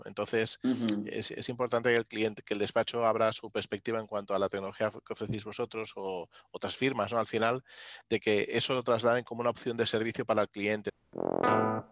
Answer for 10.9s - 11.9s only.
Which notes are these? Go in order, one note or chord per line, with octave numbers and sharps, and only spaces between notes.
F1
A2 B3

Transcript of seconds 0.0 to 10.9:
Entonces, es, importante que el cliente, que el despacho abra su perspectiva en cuanto a la tecnología que ofrecéis vosotros o otras firmas, ¿no? Al final, de que eso lo trasladen como una opción de servicio para el cliente.